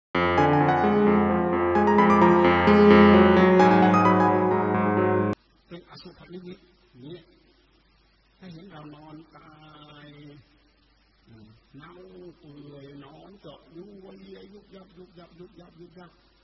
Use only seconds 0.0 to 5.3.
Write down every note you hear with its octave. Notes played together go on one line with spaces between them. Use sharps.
F2
D3 G#5
G#5
F2
F#5
G#3
F2
F3
F2
G#3 G#5
A#5
F2 B5
D6
F3 A#5
F2
G#3
F2
F#3
F#3
G#2 G#5
G#5
G#2 F#5
D#6
F#3 B5
G#5
F#3
G#2 A#5
G#2
F#3